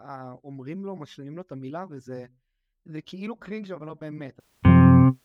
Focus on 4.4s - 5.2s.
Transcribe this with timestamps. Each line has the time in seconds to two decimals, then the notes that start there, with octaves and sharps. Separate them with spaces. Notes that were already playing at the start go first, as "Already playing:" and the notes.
4.65 F#2 C3 F3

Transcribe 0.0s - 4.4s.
אומרים לו, משלימים לו את המילה, וזה זה כאילו cringe אבל לא באמת.